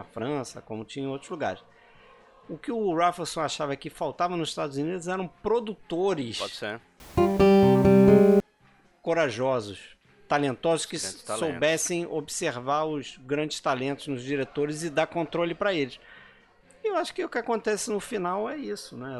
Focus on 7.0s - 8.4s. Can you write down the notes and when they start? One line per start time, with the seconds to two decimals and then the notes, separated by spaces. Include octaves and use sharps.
7.17 G3 F4
7.40 G3 G4
7.63 C3
7.85 G3
8.08 G#3